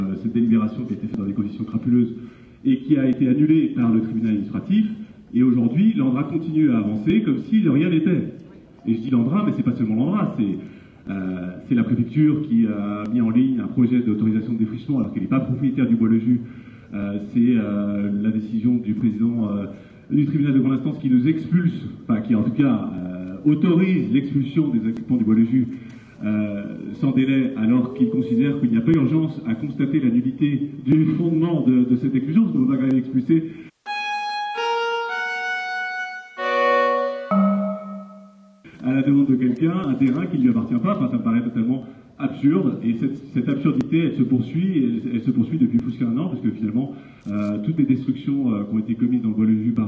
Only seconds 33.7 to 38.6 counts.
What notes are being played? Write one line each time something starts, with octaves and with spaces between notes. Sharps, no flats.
G#5
A#4
F#5
B3 F#4 C#5 D5
G3